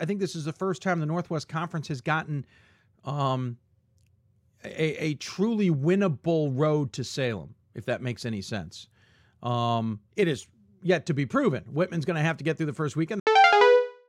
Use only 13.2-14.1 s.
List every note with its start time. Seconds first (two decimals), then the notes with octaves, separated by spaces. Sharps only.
13.27 A4
13.35 G5
13.44 F5
13.53 G#4
13.61 B4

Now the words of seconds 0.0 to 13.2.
I think this is the first time the Northwest Conference has gotten um, a, a, truly winnable road to Salem, if that makes any sense. Um, it is yet to be proven. Whitman's going to have to get through the first weekend.